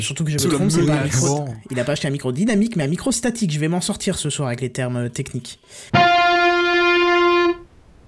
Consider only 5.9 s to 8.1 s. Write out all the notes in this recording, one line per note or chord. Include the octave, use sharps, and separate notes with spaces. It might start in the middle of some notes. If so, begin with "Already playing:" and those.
F4 F5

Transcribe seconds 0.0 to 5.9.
Surtout que je Sous me trompe, c'est pas un menace. micro. Il a pas acheté un micro dynamique, mais un micro statique. Je vais m'en sortir ce soir avec les termes techniques.